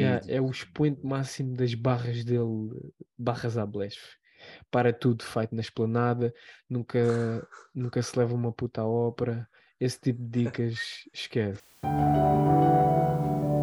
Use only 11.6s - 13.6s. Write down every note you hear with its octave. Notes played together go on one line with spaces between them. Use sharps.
D2 G5
D2 F#5
E5
G3 F#5
D2
E3 F#5
G3 F#5
E3 E5
G3
D2
F#3
D3 D5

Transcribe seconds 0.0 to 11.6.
yeah, é o expoente máximo das barras dele, barras à Blash. Para tudo, fight na esplanada, nunca, nunca se leva uma puta à ópera, esse tipo de dicas, esquece.